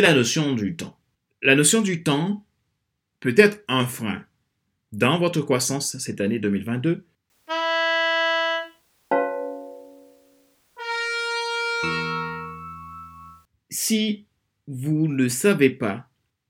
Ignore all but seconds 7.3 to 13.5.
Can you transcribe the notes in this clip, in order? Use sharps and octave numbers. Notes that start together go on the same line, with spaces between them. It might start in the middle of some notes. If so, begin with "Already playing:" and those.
E4
C#4 F#4 B4 C#5 F5 A5
A#4
E2 C#6 E6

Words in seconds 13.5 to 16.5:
si vous ne savez pas